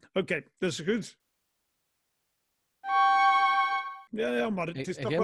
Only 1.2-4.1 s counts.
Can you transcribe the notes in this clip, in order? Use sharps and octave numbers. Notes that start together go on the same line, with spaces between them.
G5 C#6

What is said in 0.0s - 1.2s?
Oké, dat is goed.